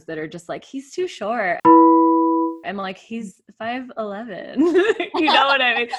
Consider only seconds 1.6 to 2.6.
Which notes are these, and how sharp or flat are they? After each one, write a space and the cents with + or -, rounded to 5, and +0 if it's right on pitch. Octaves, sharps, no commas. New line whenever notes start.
E4 +0 B4 -20 B5 +0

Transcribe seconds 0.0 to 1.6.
that are just like he's too short.